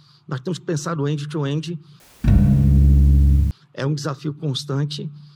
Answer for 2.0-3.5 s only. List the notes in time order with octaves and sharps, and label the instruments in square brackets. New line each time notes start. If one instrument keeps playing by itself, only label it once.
[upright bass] C#2 G2